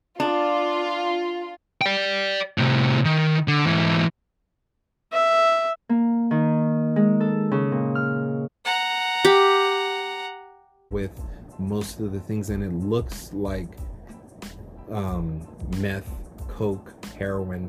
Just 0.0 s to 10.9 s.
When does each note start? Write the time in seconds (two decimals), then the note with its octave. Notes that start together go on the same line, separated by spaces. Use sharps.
0.20 D4 F4
1.82 D5 G5
2.58 A2 C3
3.05 D#3
3.48 D3
3.66 G#2 E3
5.13 E5
5.89 A#3
6.31 D#3
6.96 G#3
7.20 A4
7.51 C#3
7.72 A#2
7.95 F6
8.65 F#5 A#5
9.25 G4